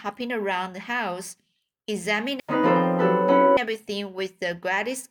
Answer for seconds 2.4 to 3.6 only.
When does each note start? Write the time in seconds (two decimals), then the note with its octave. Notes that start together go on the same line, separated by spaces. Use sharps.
2.48 D#3 C4 D#4 B4
2.63 F3 C4 A4 A#4 C5
2.75 G5
2.99 F#3 G4 A4 B4
3.28 C#4 E4 F#5 B5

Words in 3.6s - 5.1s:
everything with the greatest